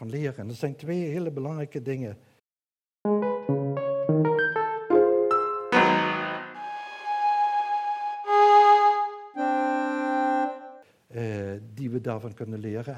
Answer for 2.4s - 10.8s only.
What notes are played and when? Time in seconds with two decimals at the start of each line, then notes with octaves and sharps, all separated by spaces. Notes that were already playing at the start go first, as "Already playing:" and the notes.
3.05 G#3
3.22 B4
3.49 C#3
3.77 C#5
4.09 D#3
4.25 A#4
4.39 G6
4.56 A4
4.90 F4 G#4 C5
5.31 E6
5.72 G#1 F#3 B3
6.60 G#5
8.25 G#4
9.36 C4 D4 G5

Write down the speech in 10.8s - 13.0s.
eh, die we daarvan kunnen leren.